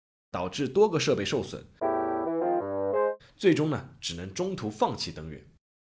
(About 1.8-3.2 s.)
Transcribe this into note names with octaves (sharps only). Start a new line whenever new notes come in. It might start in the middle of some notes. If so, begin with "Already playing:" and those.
E2 A2 E4 G4
E3
D#3 F3 G#3 C4 F4
G2
G#3 C5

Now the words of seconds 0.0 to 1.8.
导致多个设备受损，